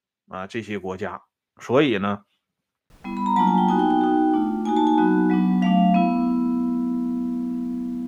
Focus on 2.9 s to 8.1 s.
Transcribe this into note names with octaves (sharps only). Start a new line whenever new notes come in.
G3 B3 E4
B5
A#5
F#3 A#3 D4 F4 A5
G#5
G5
B3 D#4 F#4 G#5
G5
G5
B3 D#4 F#4
A3 D4 F4
A#3 D#4 F#4 G#5
A5
G#5
F#3 B3 D#4 F#4
F#3 B3 D4
F#3 A3 D4 F5
B3 E4